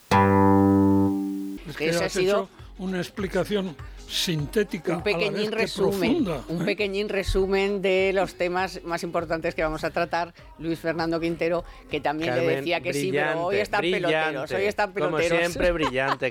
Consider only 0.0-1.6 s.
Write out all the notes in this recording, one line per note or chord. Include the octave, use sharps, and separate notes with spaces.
G2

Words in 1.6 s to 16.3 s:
es que ha sido una explicación sintética. Un pequeñín resumen. Un pequeñín resumen de los temas más importantes que vamos a tratar. Luis Fernando Quintero, que también le decía que sí, pero hoy están peloteros. Hoy están peloteros. Como siempre, brillante,